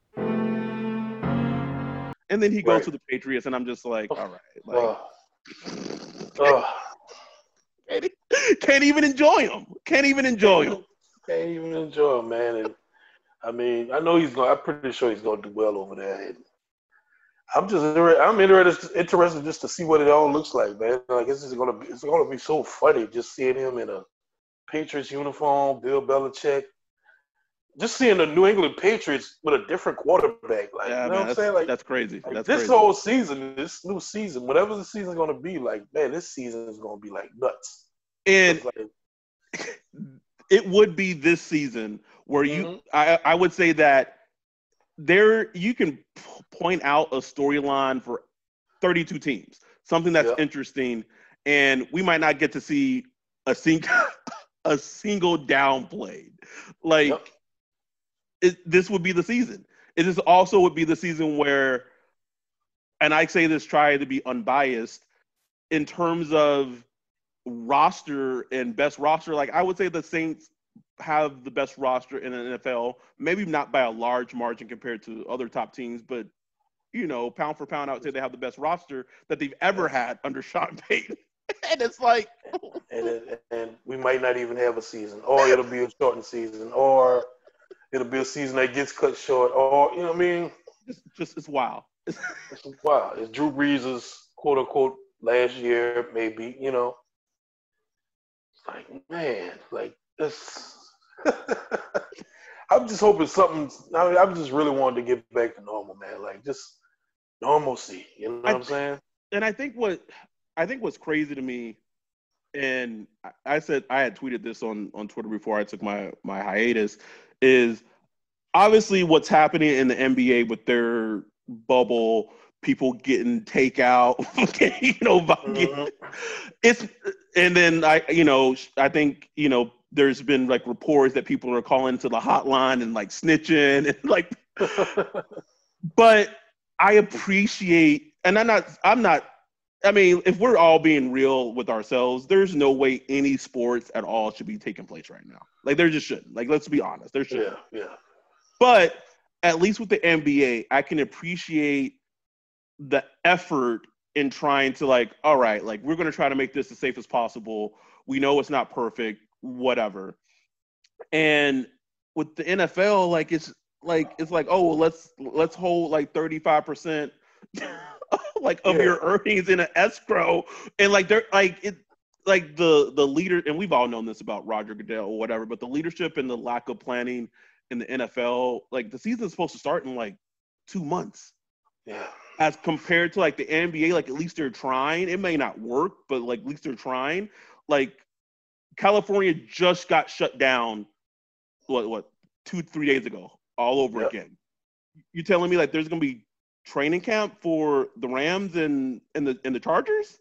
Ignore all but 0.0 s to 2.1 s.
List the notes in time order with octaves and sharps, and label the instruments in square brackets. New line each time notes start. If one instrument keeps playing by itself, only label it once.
[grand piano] C3 F3 G#3 B3 [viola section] A3
[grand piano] F#1 F2 C#3 [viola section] A#3
[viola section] A#3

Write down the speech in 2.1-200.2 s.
And then he goes Right. to the Patriots, and I'm just like, all right, like, uh, can't, can't even enjoy him. Can't even enjoy him. can't even enjoy him, man. And I mean, I know he's going. I'm pretty sure he's going to do well over there. And I'm just, I'm interested, interested just to see what it all looks like, man. Like this is gonna be, it's gonna be so funny just seeing him in a Patriots uniform, Bill Belichick. Just seeing the New England Patriots with a different quarterback, like Yeah, you know man, what I'm that's, saying? Like, that's crazy. like, That's this crazy. whole season, this new season, whatever the season's gonna be, like man, this season is gonna be like nuts. and like, it would be this season where you Mhm. I, I would say that there you can p- point out a storyline for 32 teams something that's Yeah. interesting and we might not get to see a sing a single down played like Yep. It, this would be the season it is also would be the season where and i say this try to be unbiased in terms of roster and best roster, like I would say the Saints have the best roster in the NFL. Maybe not by a large margin compared to other top teams, but you know, pound for pound, I would say they have the best roster that they've ever had under Sean Payton. and it's like, and it, and we might not even have a season, or it'll be a shortened season, or it'll be a season that gets cut short, or you know what I mean? just, just it's wild. It's, wow, it's Drew Brees' quote unquote last year, maybe you know. It's like man, like this. I'm just hoping something. I mean, I'm just really wanting to get back to normal, man. Like just normalcy. You know what I I'm saying? and I think what I think what's crazy to me, and I- I said I had tweeted this on on Twitter before I took my my hiatus, is obviously what's happening in the NBA with their bubble, people getting takeout, you know, getting- Mhm. it's and then I you know I think you know there's been like reports that people are calling to the hotline and like snitching and like but I appreciate, and I'm not, I'm not, I mean, if we're all being real with ourselves, there's no way any sports at all should be taking place right now. Like, there just shouldn't. Like, let's be honest, there shouldn't. yeah, yeah. But at least with the NBA, I can appreciate the effort in trying to, like, all right, like, we're going to try to make this as safe as possible. We know it's not perfect, whatever. And with the NFL, like, it's, like it's like oh well, let's let's hold like 35% like of Yeah. your earnings in an escrow and like they're like it like the the leader and we've all known this about Roger Goodell or whatever but the leadership and the lack of planning in the NFL like the season's supposed to start in like 2 months Yeah. As compared to like the NBA, like at least they're trying. It may not work, but like at least they're trying. Like California just got shut down. What what two three days ago, all over Yep. again. You telling me like there's gonna be training camp for the Rams and and the and the Chargers?